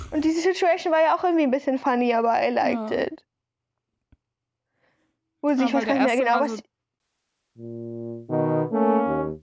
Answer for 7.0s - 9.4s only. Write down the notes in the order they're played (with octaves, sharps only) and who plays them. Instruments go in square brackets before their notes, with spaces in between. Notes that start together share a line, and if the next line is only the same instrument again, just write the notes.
[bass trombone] A#2
[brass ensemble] B2 [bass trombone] D#3
[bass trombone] A3 [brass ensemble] A#3 C#4
[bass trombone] D#2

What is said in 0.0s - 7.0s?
Und diese Situation war ja auch irgendwie ein bisschen funny, aber I liked Ja. it. Wo sie, Ja, ich weil weiß gar nicht mehr genau, war was, so-